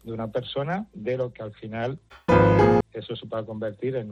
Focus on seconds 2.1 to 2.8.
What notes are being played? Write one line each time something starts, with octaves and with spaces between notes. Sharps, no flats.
G#1 G#2 F3 B4
A#2 F3 G#4